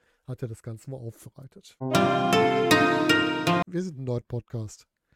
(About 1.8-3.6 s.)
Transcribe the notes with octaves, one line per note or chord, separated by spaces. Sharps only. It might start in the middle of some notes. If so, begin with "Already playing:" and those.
Already playing: C3
D#4
G3 F4
A4
D#4
A#4
F3 F4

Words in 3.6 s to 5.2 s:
Wir sind ein Nerd-Podcast.